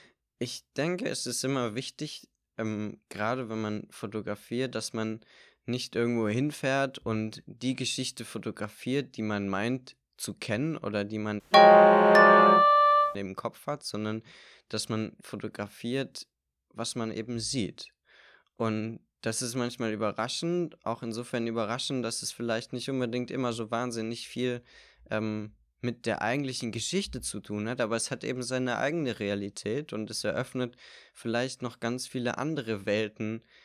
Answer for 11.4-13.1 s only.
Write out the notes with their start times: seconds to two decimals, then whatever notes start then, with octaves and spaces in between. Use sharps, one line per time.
11.54 F3 F#3 G#3 D#5 G5 C#6
12.15 D5 A6